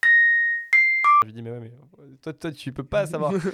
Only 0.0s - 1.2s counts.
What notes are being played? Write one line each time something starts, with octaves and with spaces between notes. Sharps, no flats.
A#6
C7
D6